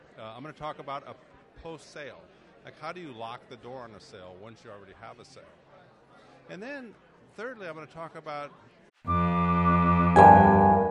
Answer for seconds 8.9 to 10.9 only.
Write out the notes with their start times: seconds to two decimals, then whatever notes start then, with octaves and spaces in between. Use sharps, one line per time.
9.08 F2 D6
10.16 D2 G2 G4 A#4 G#5